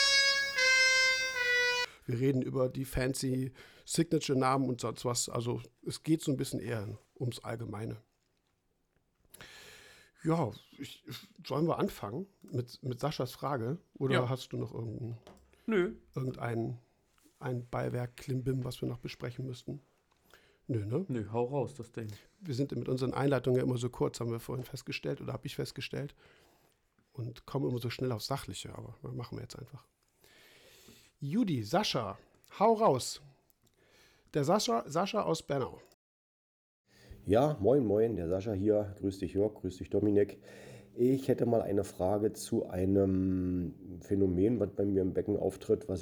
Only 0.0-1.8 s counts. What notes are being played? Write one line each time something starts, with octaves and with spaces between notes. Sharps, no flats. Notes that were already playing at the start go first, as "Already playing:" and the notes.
Already playing: C#5
C5
B4